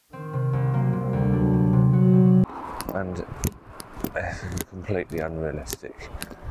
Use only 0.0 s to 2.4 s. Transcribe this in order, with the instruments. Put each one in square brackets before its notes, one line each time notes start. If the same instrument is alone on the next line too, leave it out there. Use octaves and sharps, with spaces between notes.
[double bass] D#3 [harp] C4
[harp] C3
C2
[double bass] F#3 [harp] A#3
[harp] C3
[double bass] G3
[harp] D2
[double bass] F#3 [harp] D4
[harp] G3
C3
[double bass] F#3 [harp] F#4
[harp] G3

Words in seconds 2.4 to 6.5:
and it's completely unrealistic.